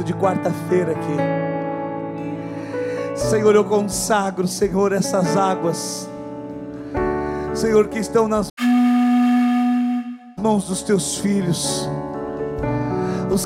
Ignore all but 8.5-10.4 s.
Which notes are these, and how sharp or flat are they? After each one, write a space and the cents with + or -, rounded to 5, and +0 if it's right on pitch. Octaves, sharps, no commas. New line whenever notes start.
B3 -15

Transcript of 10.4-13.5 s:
mãos dos teus filhos. Os